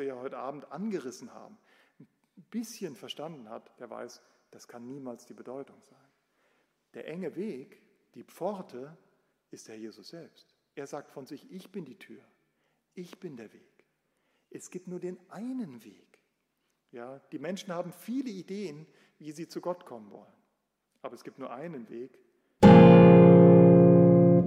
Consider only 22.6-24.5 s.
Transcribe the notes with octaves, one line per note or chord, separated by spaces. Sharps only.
A#2 C#3 F3 G#3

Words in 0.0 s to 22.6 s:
wir ja heute Abend angerissen haben, ein bisschen verstanden hat, der weiß, das kann niemals die Bedeutung sein. Der enge Weg, die Pforte, ist der Jesus selbst. Er sagt von sich, ich bin die Tür, ich bin der Weg. Es gibt nur den einen Weg. Ja, die Menschen haben viele Ideen, wie sie zu Gott kommen wollen. Aber es gibt nur einen Weg,